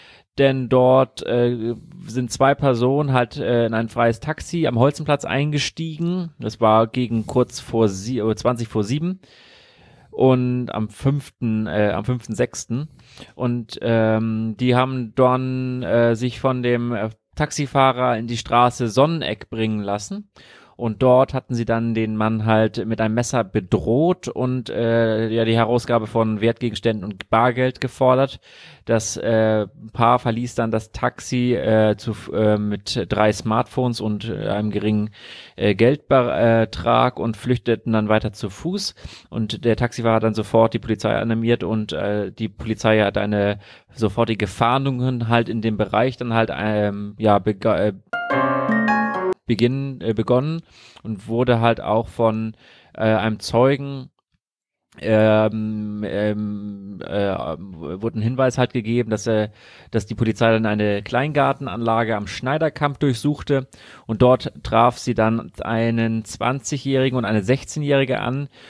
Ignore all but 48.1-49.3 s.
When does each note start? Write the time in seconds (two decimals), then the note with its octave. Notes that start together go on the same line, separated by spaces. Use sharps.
48.13 F5
48.30 C3 C#4 C5 D5
48.69 A3 A#6
48.88 G#5 C#6
49.14 F#3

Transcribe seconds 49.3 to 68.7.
beginn, äh, begonnen und wurde halt auch von äh, einem Zeugen ähm, ähm, äh, wurde ein Hinweis halt gegeben, dass er, dass die Polizei dann eine Kleingartenanlage am Schneiderkamp durchsuchte und dort traf sie dann einen 20-Jährigen und eine 16-Jährige an